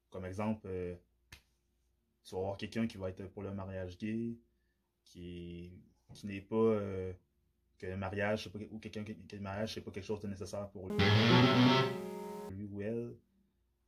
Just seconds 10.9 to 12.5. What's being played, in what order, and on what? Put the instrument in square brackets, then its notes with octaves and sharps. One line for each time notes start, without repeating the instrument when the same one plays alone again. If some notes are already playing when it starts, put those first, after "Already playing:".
Already playing: [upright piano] G#3
[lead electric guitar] G2
G#2
A2
A#2
[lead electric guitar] B2 [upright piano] F#3
[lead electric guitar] C3
B2
C3